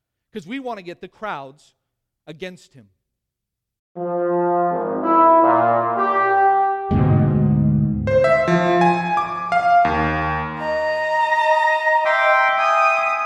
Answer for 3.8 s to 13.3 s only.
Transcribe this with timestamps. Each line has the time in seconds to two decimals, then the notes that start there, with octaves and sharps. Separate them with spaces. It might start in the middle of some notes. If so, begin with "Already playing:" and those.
3.97 F3
4.71 G#1
5.03 E4
5.43 A#2
5.97 G4
6.91 D2 G#2 B2 G#3
8.07 C5
8.24 E5
8.48 F3
8.81 G#5
9.17 D6
9.52 F5
9.85 D#2
10.60 D#5 A#5
12.05 E5 G5 C6 D6
12.58 G5 G#5 D#6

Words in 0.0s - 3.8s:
because we want to get the crowds against him.